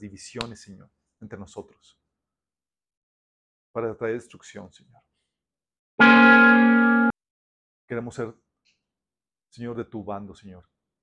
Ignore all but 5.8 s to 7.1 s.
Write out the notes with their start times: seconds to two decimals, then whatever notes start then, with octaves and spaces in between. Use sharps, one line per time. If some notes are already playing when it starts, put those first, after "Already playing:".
5.99 A#3 C#4 G#4 C5